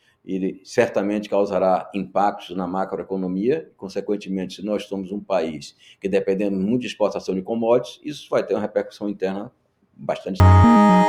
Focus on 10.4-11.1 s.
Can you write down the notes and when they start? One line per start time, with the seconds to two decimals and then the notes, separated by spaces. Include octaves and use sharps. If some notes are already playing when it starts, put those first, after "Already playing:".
Already playing: F#2 D#4 G#4 D#5
10.64 A#3
10.76 G#3
10.89 F#3